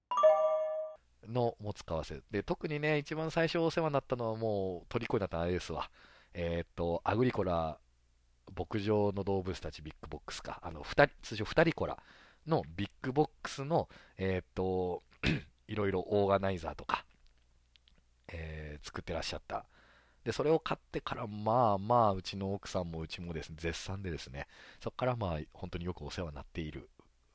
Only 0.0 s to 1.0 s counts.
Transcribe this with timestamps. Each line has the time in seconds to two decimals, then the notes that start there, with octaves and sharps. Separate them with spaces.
0.11 B5
0.17 D6
0.23 D#5
0.29 G5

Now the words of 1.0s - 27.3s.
のも使わせで、特にね、一番最初お世話になったのはもう、虜になったあれですわ。えっ、と、アグリコラ、牧場の動物たちビッグボックスか。あの、二人、通常二人コラのビッグボックスの、えっ、と、いろいろオーガナイザーとか、えー、作ってらっしゃった。で、それを買ってから、まあまあ、うちの奥さんもうちもですね、絶賛でですね、そこからまあ、本当によくお世話になっている